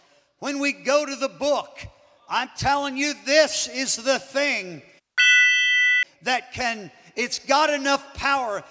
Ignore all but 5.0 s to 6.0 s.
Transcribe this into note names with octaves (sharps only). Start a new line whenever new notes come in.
F#6 B6 E7 G7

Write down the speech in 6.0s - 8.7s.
that can, it's got enough power.